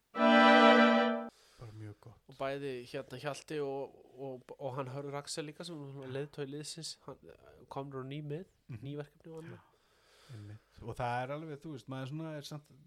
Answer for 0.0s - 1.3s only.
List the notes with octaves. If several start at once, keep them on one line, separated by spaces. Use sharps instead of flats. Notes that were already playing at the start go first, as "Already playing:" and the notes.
A#3 D4 B4 D5 E5 G5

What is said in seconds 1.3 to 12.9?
bara mjög gott. Og bæði hérna Hjalti og, og, og hann Hörður Axel líka sem leðtói liðsins hann, komur á ný með, Mhm. ný verkefni og annað. Og það er alveg, þú veist, maður er svona er samt